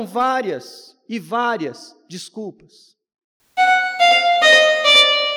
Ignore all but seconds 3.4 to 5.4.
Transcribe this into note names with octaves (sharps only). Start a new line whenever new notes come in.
F#5
F5
D#5
D5